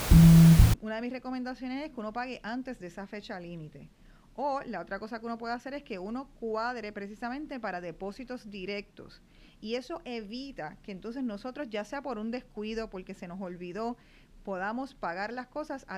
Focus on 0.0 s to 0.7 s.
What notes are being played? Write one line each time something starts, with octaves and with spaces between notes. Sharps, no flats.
E3
A2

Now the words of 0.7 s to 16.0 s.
una de mis recomendaciones es que uno pague antes de esa fecha límite. O la otra cosa que uno puede hacer es que uno cuadre precisamente para depósitos directos. Y eso evita que entonces nosotros, ya sea por un descuido, porque se nos olvidó, podamos pagar las cosas a